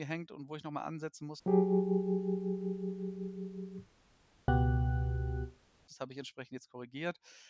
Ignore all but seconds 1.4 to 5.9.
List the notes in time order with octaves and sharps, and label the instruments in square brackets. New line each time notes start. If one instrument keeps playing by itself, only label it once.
[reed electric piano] F#3 G4 G#4
[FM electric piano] C#2 B2 B3 F#4 G4 F#6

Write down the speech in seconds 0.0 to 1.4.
hängt und wo ich nochmal ansetzen muss.